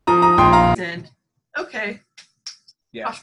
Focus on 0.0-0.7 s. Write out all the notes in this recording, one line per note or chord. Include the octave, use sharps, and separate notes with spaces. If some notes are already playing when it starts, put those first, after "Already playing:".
F3 A#5 D#6
A#5 D#6
A#1 G5 C6
F5 A#5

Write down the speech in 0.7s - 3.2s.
send. Okay. Yeah. Wash